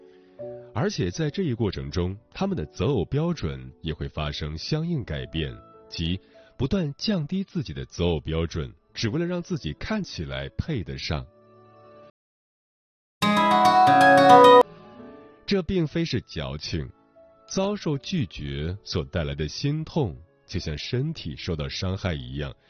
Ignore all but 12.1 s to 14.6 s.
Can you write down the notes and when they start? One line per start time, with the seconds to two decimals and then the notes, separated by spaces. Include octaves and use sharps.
13.22 G#3
13.37 E4
13.51 F#4
13.65 F#4
13.87 C#3
14.01 G#5
14.17 F#4
14.29 B3
14.44 D#5